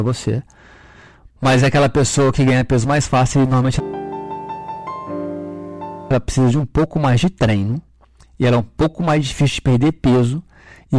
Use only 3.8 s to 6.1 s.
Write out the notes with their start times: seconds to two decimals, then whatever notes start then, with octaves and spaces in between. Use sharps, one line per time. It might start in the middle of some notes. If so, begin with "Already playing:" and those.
Already playing: D2 D3 F3 G4 A5
3.93 G5
4.12 A5
4.31 A5
4.49 A5
4.68 A5
4.87 C6
5.07 G2 F3 D4
5.81 A5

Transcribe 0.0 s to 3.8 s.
você. Mas é aquela pessoa que ganha peso mais fácil e normalmente